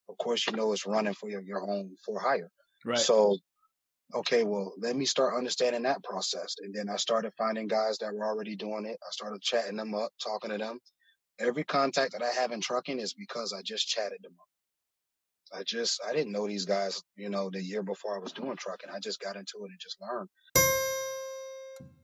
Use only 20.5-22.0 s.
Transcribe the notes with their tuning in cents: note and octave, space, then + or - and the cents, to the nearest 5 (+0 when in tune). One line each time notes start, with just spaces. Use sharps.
C5 +25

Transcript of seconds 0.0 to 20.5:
Of course, you know, it's running for your, your own for hire. right. So, okay, well, let me start understanding that process. And then I started finding guys that were already doing it. I started chatting them up, talking to them. Every contact that I have in trucking is because I just chatted them up. I just, I didn't know these guys, you know, the year before I was doing trucking. I just got into it and just learned